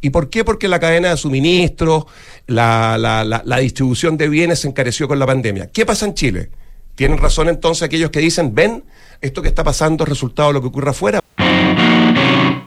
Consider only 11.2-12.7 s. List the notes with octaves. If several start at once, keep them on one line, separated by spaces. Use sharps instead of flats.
F#2 F3 C4 D#4
F3 A#3 D#4 F#4
C3 D#3 F#3 C#4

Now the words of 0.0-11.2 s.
¿Y por qué? Porque la cadena de suministros, la, la, la, la distribución de bienes se encareció con la pandemia. ¿Qué pasa en Chile? Tienen razón entonces aquellos que dicen, ven, esto que está pasando es resultado de lo que ocurre afuera.